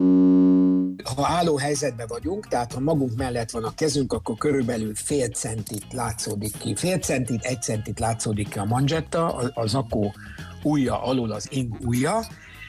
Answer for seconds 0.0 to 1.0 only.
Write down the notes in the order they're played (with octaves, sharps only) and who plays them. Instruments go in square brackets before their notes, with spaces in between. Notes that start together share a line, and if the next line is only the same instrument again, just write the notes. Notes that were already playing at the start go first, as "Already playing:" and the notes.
Already playing: [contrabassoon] F#2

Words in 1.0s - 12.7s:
ha álló helyzetben vagyunk, tehát ha magunk mellett van a kezünk, akkor körülbelül fél centit látszódik ki. Fél centit, egy centit látszódik ki a manzsetta, az akó ujja alul az ing ujja.